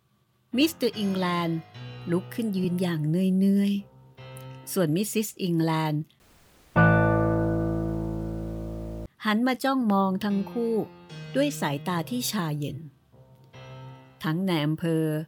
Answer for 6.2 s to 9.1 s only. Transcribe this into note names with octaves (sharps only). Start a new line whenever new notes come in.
A1 A5 D6 F#6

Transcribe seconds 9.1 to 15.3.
หันมาจ้องมองทั้งคู่ด้วยสายตาที่ชาเย็นทั้งนายอำเภอ